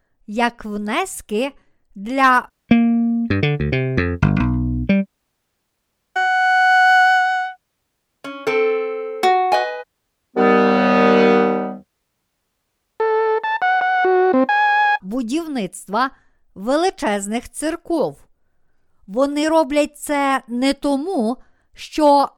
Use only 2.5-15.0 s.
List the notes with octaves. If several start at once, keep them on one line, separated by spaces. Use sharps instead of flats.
A#3
G2
D3
D2
C3
F2
G1
B1
G3
F#5
C#4
C4 A4
F#4
B4 D#5 G#5
D#2 G3 B3
A4
A5
F#5
F#5
F#4
C4
G#5